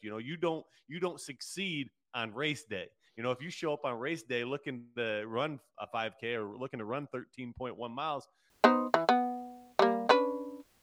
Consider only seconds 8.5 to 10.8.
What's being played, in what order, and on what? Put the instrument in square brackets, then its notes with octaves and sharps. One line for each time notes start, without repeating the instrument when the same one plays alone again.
[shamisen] B3 D#4 C5
E3
B3
G3 A#3
C#4 D4 B4